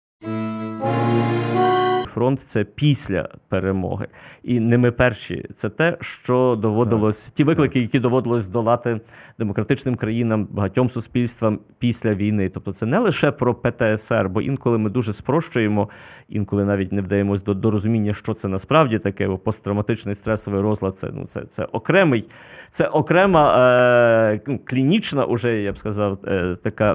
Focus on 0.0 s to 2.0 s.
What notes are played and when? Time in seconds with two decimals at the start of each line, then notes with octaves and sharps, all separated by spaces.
0.23 A2 E4
0.81 A#2 D3 G#3 C#4 F4
1.54 F#4 B5 G6